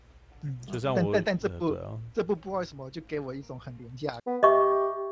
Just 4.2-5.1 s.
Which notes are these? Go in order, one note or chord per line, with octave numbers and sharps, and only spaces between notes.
B3
G4 D#5 E5 C#6